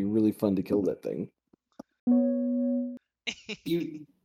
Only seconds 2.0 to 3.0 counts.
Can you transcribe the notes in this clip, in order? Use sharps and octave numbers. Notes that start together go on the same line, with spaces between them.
B3 C#5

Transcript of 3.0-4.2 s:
you